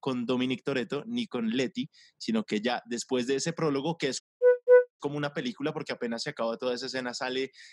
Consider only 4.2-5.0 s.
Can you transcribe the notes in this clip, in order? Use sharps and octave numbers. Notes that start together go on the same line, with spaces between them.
B4
B4